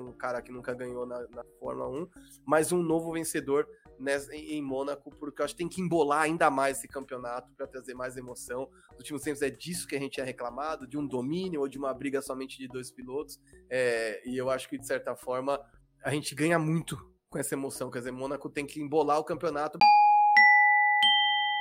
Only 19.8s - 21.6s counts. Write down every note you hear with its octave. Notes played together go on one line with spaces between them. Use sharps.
G#5
B6
G7